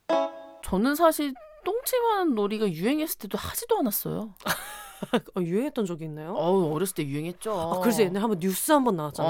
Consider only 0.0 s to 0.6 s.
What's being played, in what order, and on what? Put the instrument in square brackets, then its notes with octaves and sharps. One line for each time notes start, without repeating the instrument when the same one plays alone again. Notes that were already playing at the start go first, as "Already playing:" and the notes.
[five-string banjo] C#4 E4